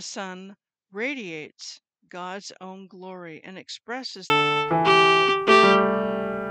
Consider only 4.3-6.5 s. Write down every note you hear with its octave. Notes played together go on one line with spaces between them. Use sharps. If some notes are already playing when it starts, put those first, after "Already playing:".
Already playing: D3 A4
E3
G4
A3 G4
G3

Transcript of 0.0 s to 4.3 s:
Son radiates God's own glory and expresses